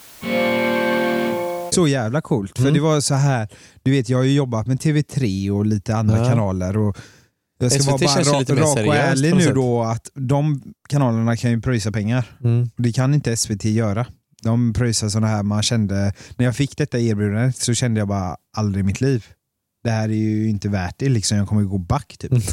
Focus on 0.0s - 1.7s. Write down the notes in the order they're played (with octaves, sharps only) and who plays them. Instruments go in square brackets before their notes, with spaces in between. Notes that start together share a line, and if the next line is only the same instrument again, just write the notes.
[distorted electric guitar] A#2 G3 [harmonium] F3 [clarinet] C5 [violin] D5 C#6